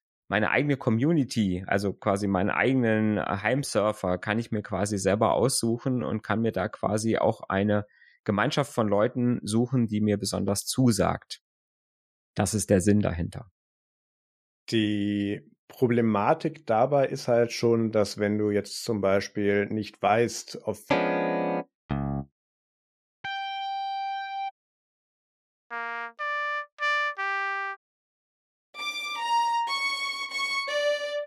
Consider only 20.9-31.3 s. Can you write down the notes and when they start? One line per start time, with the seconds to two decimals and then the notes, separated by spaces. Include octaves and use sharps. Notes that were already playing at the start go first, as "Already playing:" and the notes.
20.91 F3 G#3 B3 C#4 D4
21.91 C#2
23.25 G5
25.71 A#3
26.20 D5
26.81 D5
27.18 G4
28.78 D6
29.22 A#5
29.67 C#6
30.31 C#6
30.68 D5